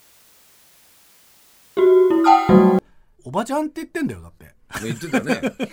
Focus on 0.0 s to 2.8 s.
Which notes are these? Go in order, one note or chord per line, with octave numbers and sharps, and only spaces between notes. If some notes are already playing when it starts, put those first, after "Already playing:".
F#4 G4
E4
F#5 G5 A5 D#6 F6
F#3 G3 A3 F#4